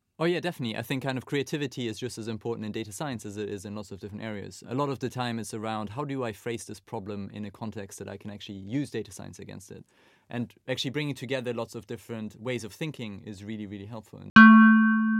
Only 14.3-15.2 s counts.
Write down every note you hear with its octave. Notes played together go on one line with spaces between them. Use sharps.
A3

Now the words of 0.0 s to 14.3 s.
Oh, yeah, definitely. I think kind of creativity is just as important in data science as it is in lots of different areas. A lot of the time it's around how do I phrase this problem in a context that I can actually use data science against it. And actually bringing together lots of different ways of thinking is really, really helpful in